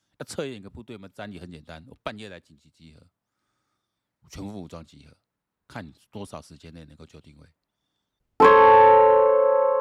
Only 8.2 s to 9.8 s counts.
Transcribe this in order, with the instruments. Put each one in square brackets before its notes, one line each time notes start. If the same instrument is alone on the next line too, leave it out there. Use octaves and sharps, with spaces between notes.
[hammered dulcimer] A4 C5 C#5